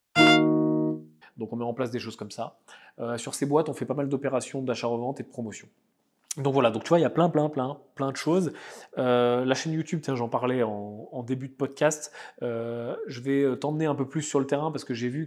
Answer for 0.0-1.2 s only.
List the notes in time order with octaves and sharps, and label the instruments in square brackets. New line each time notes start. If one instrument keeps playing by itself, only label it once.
[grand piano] D#3 A#3 D#4 F#4 [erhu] F5